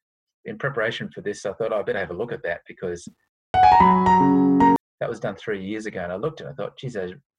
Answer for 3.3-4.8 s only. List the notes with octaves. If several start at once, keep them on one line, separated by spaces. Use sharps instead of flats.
F#5
G#5
A#5
F#3 B5
A#5
C#3
A#3 A#5